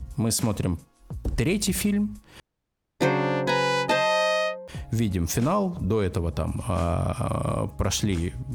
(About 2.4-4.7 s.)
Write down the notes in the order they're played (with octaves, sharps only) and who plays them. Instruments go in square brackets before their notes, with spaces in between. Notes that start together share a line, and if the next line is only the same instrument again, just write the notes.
[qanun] C#3 F#3 C5 [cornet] D4
[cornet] B4 [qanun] G#5 A#5
[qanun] C5 A5 [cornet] D#5